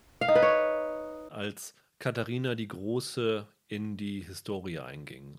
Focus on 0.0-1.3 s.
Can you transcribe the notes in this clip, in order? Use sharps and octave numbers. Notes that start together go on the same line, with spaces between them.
F5
D#4
B4
C#5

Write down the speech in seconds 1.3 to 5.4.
als Katharina die Große in die Historie einging.